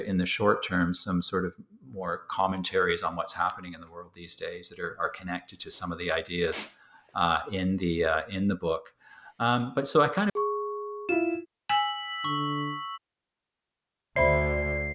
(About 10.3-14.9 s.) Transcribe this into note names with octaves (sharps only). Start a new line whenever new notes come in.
G#4 C#6
E4 F4 E7
G#5 E6 B6 F#7
D3 C#6
D2 D3 C5 D5 E5 B5 C7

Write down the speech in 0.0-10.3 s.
in the short term some sort of more commentaries on what's happening in the world these days that are, are connected to some of the ideas uh, in the uh, in the book. Um, but so I kind